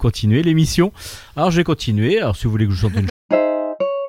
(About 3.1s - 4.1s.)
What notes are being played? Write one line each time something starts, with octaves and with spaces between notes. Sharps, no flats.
D#4 G#4 C5 E5
C#5